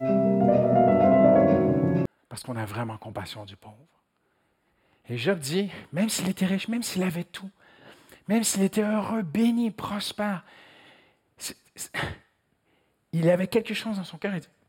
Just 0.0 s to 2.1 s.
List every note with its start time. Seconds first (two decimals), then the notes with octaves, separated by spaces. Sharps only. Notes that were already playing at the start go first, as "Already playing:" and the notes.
Already playing: C3 E5
0.08 G3
0.25 A#3
0.40 B2 F5
0.48 D5
0.52 B2 D#5
0.64 E5
0.72 F#3 F5
0.87 G2 E5
1.00 C4 F5
1.11 E5
1.20 D#3 D5
1.35 F#2 C#5
1.52 F#2
1.67 C#3
1.83 F3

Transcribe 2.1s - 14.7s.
parce qu'on a vraiment compassion du pauvre. Et Job dit, même s'il était riche, même s'il avait tout, même s'il était heureux, béni, prospère, il avait quelque chose dans son cœur.